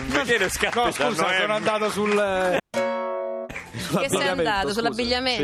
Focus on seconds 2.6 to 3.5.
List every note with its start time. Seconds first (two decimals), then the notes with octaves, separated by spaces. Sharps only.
2.74 A#3 F#4 C#5 E5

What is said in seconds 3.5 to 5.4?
che sei andato scusa. sull'abbigliamento?